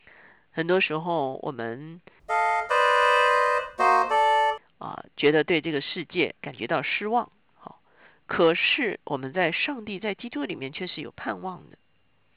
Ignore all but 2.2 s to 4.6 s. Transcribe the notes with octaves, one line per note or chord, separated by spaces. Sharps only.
A4 D#5 F5
B4 C5 D5 D#5
A#3 F#4 C5 D#5
A4 D5